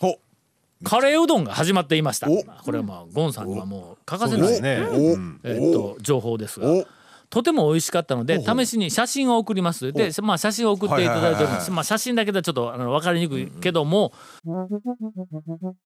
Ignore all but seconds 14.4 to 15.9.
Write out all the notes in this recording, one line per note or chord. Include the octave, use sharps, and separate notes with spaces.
E3
F#3
G#3
B3
A3
F#3
D#3
E3
F#3